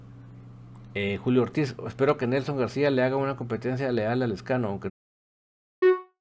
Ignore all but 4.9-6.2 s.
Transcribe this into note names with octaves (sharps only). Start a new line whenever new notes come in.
F#4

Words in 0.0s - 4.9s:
Eh, Julio Ortiz, espero que Nelson García le haga una competencia leal al escano, aunque